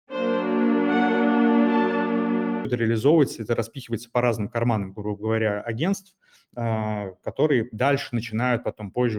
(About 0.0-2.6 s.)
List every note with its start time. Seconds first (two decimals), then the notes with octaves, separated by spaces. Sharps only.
0.11 F#3 A#3 D4 C5
0.89 F#5
1.67 A5